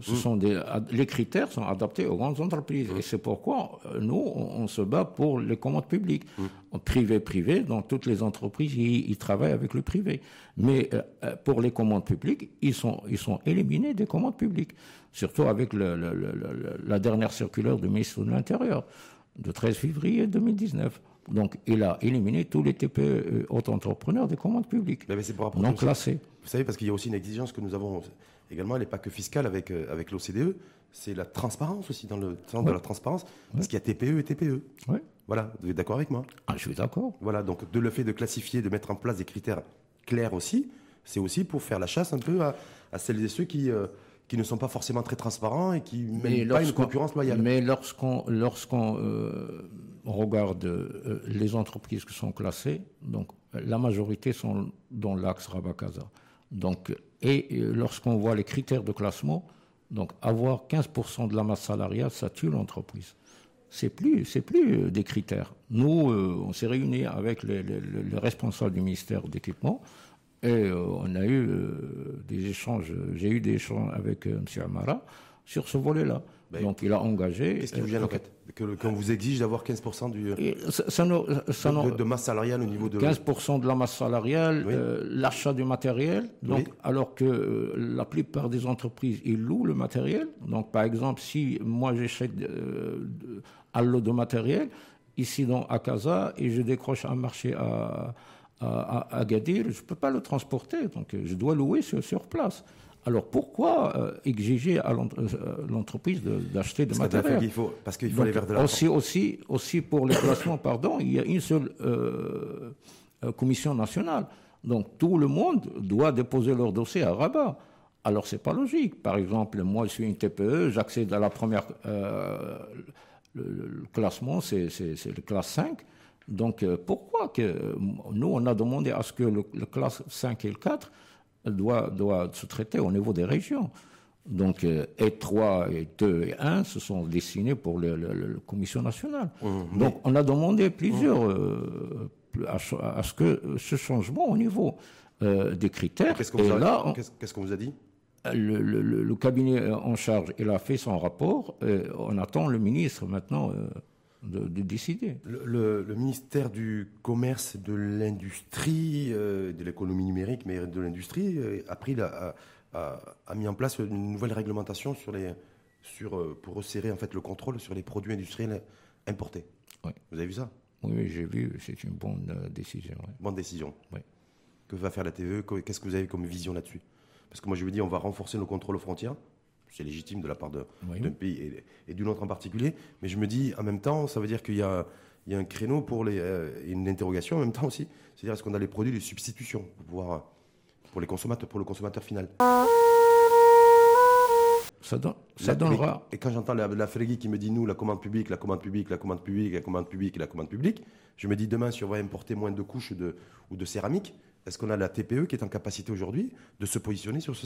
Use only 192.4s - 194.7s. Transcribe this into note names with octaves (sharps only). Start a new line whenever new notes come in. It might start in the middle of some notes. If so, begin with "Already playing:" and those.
Already playing: B3
A#4
A#4
B4
A#4